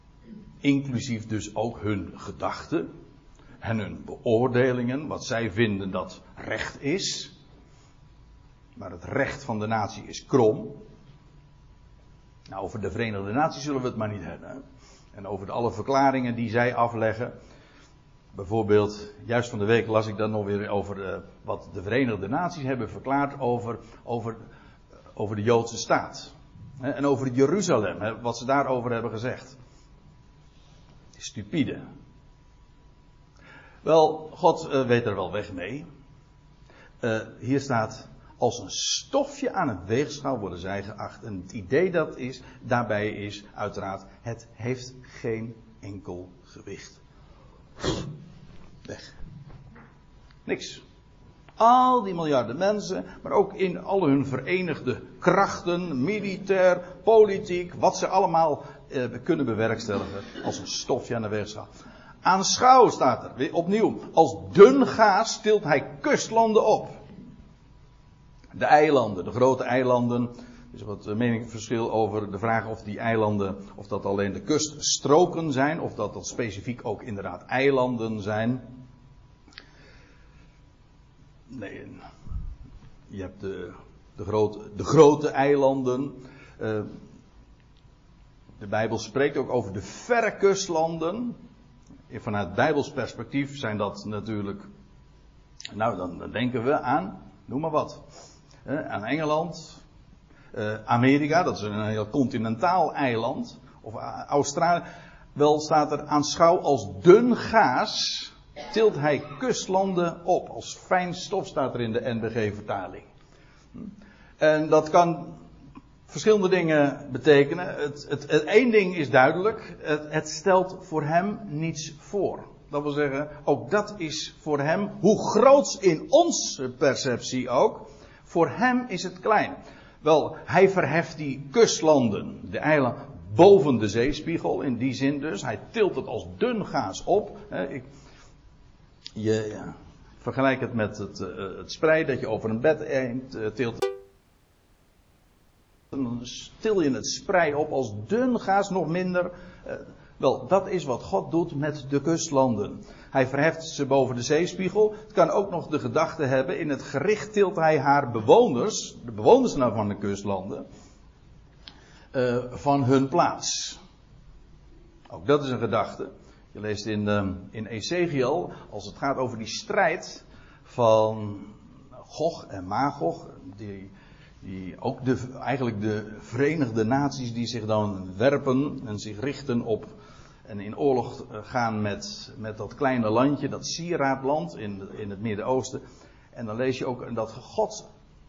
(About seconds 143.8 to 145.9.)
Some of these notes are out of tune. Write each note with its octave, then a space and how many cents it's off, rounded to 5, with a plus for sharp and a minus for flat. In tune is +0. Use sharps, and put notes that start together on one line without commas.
G4 +0 B4 +0